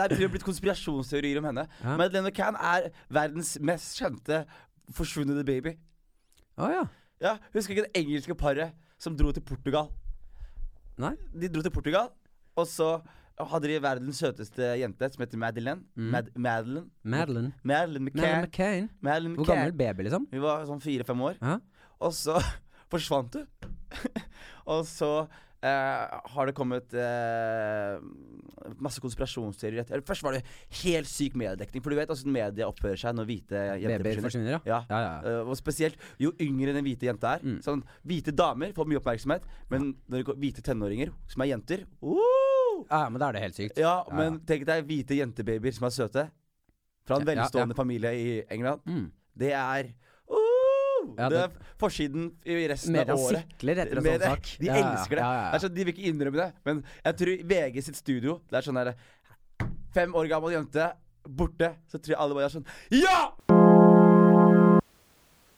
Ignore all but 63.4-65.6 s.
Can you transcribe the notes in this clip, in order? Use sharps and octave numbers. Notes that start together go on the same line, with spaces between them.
F3 G#3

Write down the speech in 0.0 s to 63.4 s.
Det er jeg blitt konspirasjonsteorier om henne. Ja. Madeleine McCann er verdens mest kjente forsvunne baby. Å ja. Ja, Husker ikke det engelske paret som dro til Portugal? Nei? De dro til Portugal, og så hadde de verdens søteste jente som heter Madeleine. Mad Madeleine. Madeline. Madeleine Madeline Madeleine McCain. Madeleine Hvor gammel baby, liksom? Hun var sånn fire-fem år. Ja. Og så forsvant hun. og så eh, har det kommet uh, masse konspirasjonsteorier etter. Først var det helt syk mediedekning. For du vet altså, media oppfører seg når hvite jenter Babyer forsvinner, ja. Ja. Ja. Eh, og spesielt jo yngre den hvite jenta er. Mm. Sånn Hvite damer får mye oppmerksomhet, men når det går hvite tenåringer, som er jenter uh! Ja, men da er det helt sykt. Ja, men tenk deg hvite jentebabyer som er søte. Fra en velstående familie i England. Mm. Det er uh, Ja, Det det- er forsiden i resten av året. sikler etter en sånn sak. De elsker det. Det sånn, De vil ikke innrømme det, men jeg tror VG sitt studio Det er sånn derre Fem år gammel jente borte, så tror jeg alle bare er sånn Ja!